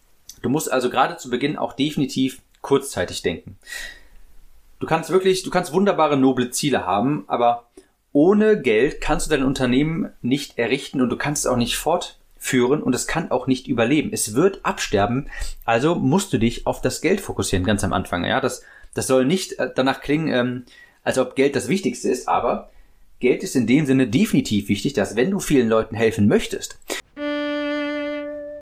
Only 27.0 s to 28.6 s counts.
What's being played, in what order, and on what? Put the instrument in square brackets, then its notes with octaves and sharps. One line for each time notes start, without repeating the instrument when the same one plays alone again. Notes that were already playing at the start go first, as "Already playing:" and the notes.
[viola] D4 [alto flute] D5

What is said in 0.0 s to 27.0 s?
Du musst also gerade zu Beginn auch definitiv kurzzeitig denken. Du kannst wirklich, du kannst wunderbare, noble Ziele haben, aber ohne Geld kannst du dein Unternehmen nicht errichten und du kannst es auch nicht fortführen und es kann auch nicht überleben. Es wird absterben, also musst du dich auf das Geld fokussieren ganz am Anfang. Ja, das, das soll nicht äh, danach klingen, ähm, als ob Geld das Wichtigste ist, aber Geld ist in dem Sinne definitiv wichtig, dass wenn du vielen Leuten helfen möchtest,